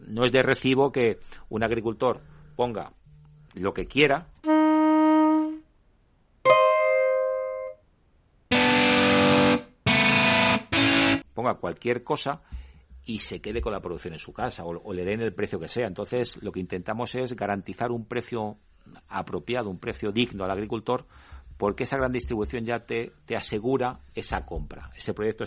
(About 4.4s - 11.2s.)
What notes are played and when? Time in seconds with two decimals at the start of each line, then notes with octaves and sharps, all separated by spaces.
4.46 D#4
6.45 C5 D#5
8.52 B3 D4
9.87 A3 B3
10.73 E3 C#4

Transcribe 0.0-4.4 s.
no es de recibo que un agricultor ponga lo que quiera,